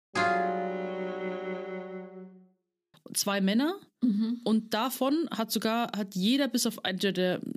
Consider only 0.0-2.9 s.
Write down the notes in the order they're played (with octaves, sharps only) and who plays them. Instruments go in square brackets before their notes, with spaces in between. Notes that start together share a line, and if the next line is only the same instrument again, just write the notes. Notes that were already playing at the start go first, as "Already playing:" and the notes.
[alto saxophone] F#3 [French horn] G3 [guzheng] F4 F#4 G#4